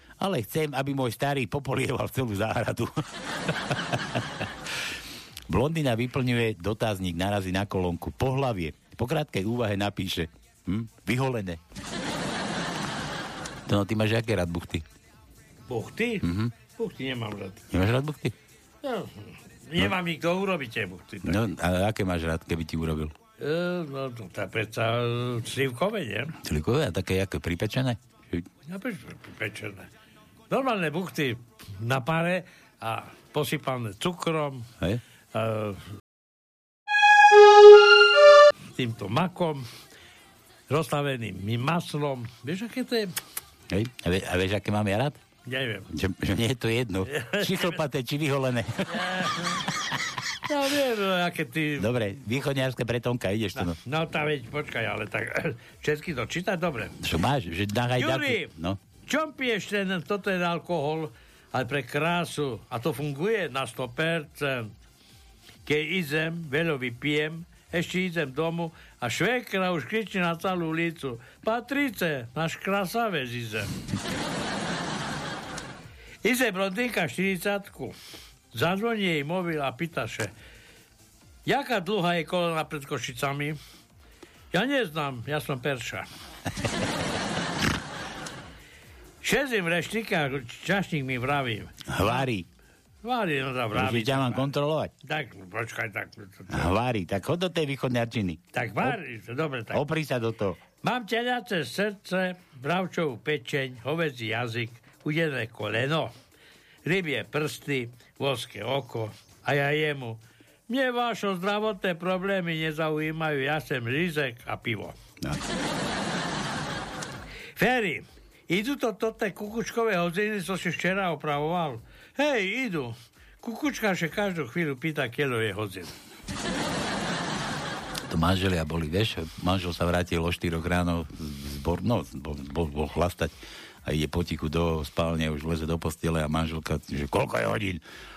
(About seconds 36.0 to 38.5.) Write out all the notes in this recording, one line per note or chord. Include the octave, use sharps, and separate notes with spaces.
G#5
G#4
F6
D5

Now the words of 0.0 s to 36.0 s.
Ale chcem, aby môj starý popolieval celú záhradu. Blondina vyplňuje dotazník, narazí na kolónku. Pohlavie. Po krátkej úvahe napíše. Hm? Vyholené. To no, ty máš aké rád buchty? Buchty? Mhm. Buchty nemám rád. Nemáš rád buchty? No, nemám ich kto urobiť tie buchty. Tak. No, a aké máš rád, keby ti urobil? E, no, to tá predsa e, slivkové, nie? Čelikové a také ako pripečené? Ja peč, pečené. Normálne buchty na pare a posypané cukrom, Hej? E,